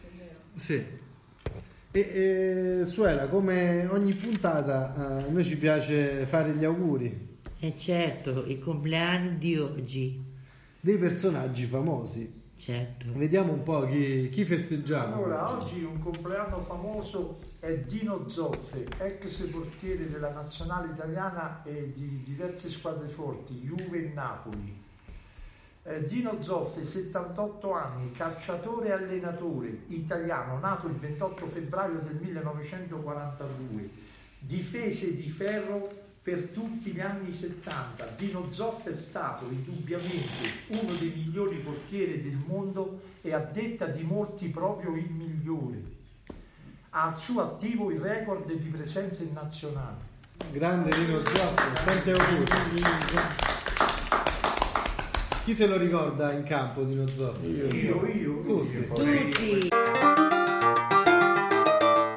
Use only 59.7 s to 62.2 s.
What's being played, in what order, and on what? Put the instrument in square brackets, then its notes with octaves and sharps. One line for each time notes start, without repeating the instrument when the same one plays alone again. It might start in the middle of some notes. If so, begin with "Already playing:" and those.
[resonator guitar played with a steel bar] G3 A#3
A#2
C4
G3 D4
G3 D#4
G3 F4
G3
A#2
A#2
G3 G4
A2 F4
G3
G3
A2 G4
A2 D#5
A2 D5
A2